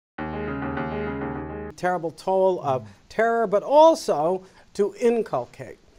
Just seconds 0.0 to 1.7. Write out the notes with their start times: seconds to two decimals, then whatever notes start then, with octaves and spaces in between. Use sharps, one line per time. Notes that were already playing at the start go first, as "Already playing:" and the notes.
0.18 D#2
0.33 G#3
0.48 C#3
0.62 D#2
0.77 D#2
0.91 G#3
1.06 C#3
1.21 D#2
1.36 D#2
1.49 G#3